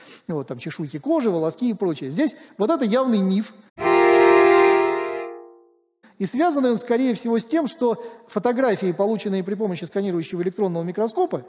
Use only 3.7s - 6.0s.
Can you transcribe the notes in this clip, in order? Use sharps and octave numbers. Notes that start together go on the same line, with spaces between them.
F4 G4 G#4 A#4 E5